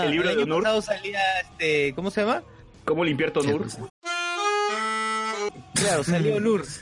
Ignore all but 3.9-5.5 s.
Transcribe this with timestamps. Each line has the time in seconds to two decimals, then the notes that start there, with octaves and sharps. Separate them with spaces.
4.05 F4
4.37 G#4
4.69 A3
5.32 G#3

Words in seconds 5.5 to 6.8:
Claro, salió Onur.